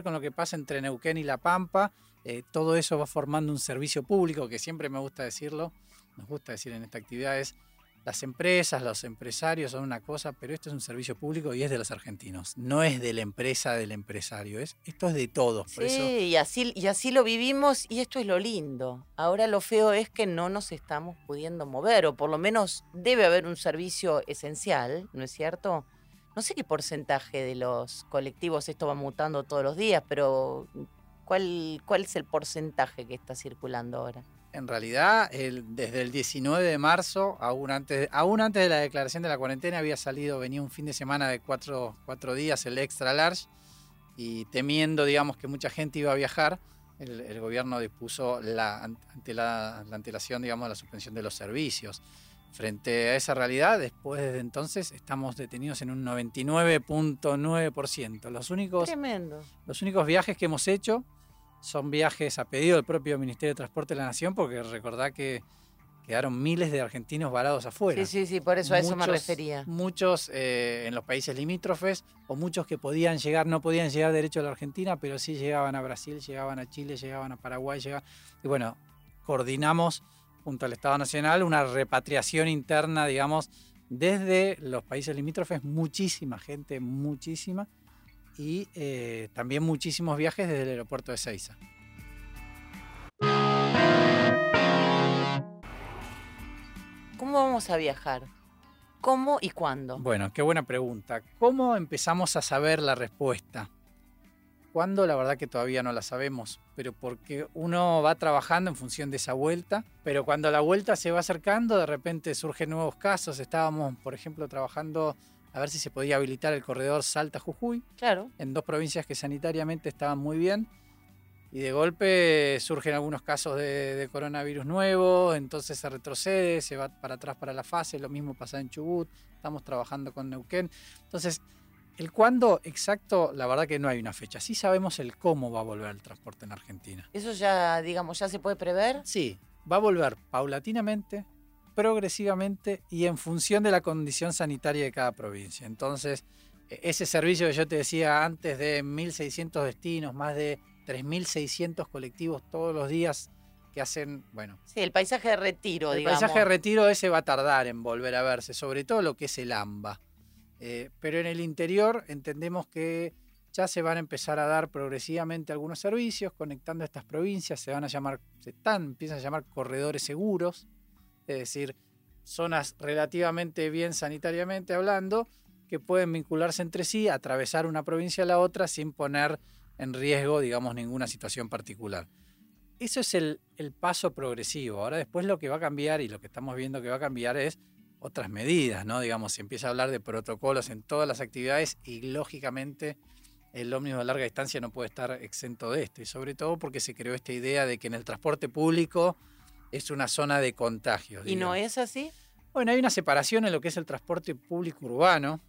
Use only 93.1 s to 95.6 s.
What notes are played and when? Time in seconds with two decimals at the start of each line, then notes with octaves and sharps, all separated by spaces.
93.22 C#2 G#4
93.75 A2 D#3 F3 A#3 B3 E4 C5 D#5
94.54 C#3 F3 G#3 C4 F4 A#4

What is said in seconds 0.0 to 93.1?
con lo que pasa entre Neuquén y La Pampa. Eh, todo eso va formando un servicio público, que siempre me gusta decirlo, nos gusta decir en esta actividad, es las empresas, los empresarios son una cosa, pero esto es un servicio público y es de los argentinos. No es de la empresa del empresario. Es, esto es de todos. Sí, y, así, y así lo vivimos y esto es lo lindo. Ahora lo feo es que no nos estamos pudiendo mover, o por lo menos debe haber un servicio esencial, ¿no es cierto? No sé qué porcentaje de los colectivos esto va mutando todos los días, pero ¿cuál, cuál es el porcentaje que está circulando ahora? En realidad, el- desde el 19 de marzo, aún antes, aún antes de la declaración de la cuarentena, había salido, venía un fin de semana de cuatro, cuatro días, el extra large, y temiendo, digamos, que mucha gente iba a viajar, el, el gobierno dispuso la, ante la, la antelación, digamos, la suspensión de los servicios. Frente a esa realidad, después desde entonces estamos detenidos en un 99.9%. Los únicos Tremendo. los únicos viajes que hemos hecho son viajes a pedido del propio Ministerio de Transporte de la Nación, porque recordá que quedaron miles de argentinos varados afuera. Sí, sí, sí, por eso a eso me refería. Muchos eh, en los países limítrofes, o muchos que podían llegar, no podían llegar derecho a la Argentina, pero sí llegaban a Brasil, llegaban a Chile, llegaban a Paraguay, llegaban. Y bueno, coordinamos junto al Estado Nacional una repatriación interna, digamos, desde los países limítrofes, muchísima gente, muchísima, y eh, también muchísimos viajes desde el aeropuerto de Ceiza.